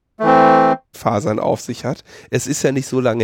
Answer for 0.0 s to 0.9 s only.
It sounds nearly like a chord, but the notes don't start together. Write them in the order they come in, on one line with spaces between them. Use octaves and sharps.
A3 E3 C4